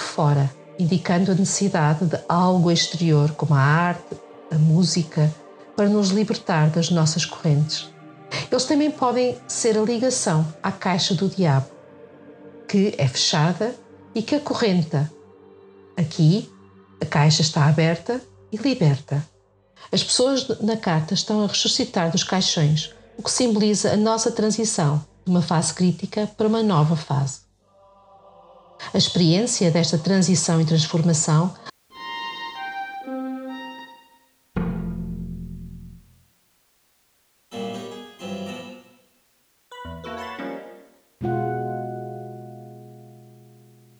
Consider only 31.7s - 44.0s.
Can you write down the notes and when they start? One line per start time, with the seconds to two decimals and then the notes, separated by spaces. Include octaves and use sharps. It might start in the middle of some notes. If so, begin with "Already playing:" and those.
31.94 A#5 C6
32.58 G5
33.04 C4
33.50 A#5
34.56 E1 F3 A3
37.52 F#2 A#2 D3 G3 A#3 A4
37.73 B3 D#4 G4 C#5
37.91 G#4
38.19 G2 E3 F#3 C4 F4 C6
38.46 B1 F3 B3 A4 A#5 D6
39.71 B4 B5
39.85 E2
40.04 A#3 E4 F#4 A4 B4
40.17 C#5 F#5 A5 B5 C6 A6
40.38 F3 G3 A#3 C#4 D#4
41.21 B2 G#3 F4 F#5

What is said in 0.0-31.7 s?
fora, indicando a necessidade de algo exterior, como a arte, a música, para nos libertar das nossas correntes. Eles também podem ser a ligação à caixa do diabo, que é fechada e que acorrenta. Aqui, a caixa está aberta e liberta. As pessoas na carta estão a ressuscitar dos caixões, o que simboliza a nossa transição de uma fase crítica para uma nova fase. A experiência desta transição e transformação